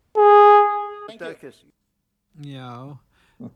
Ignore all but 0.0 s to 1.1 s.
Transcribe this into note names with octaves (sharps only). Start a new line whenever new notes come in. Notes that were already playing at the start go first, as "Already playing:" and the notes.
G#4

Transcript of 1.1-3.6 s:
Thank Turkis. You. Já.